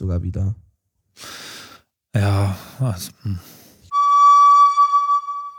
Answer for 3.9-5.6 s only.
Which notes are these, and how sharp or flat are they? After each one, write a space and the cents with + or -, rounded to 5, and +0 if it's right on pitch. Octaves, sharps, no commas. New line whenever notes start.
D6 -40